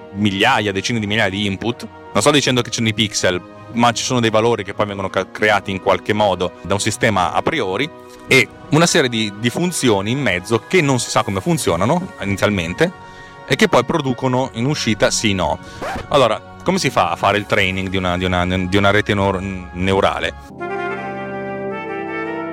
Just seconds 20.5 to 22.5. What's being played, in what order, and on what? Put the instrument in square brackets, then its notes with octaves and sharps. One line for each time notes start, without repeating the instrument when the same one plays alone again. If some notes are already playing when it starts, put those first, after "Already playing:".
Already playing: [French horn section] E2 C3 G3 D4
[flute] F4
G4
F4
A4
G4
[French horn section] G2 E3 A3 E4 [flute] A4
[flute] G4
A4
A#4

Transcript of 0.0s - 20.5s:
migliaia, decine di migliaia di input. Non sto dicendo che ci sono i pixel, ma ci sono dei valori che poi vengono creati in qualche modo da un sistema a priori e una serie di, di funzioni in mezzo che non si sa come funzionano inizialmente e che poi producono in uscita sì no. Allora, come si fa a fare il training di una, di una, di una rete neurale?